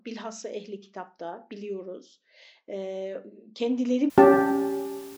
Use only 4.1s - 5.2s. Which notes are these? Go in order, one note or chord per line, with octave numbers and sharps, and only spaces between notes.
C#4 G4 A5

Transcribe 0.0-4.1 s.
bilhassa ehli kitapta biliyoruz kendileri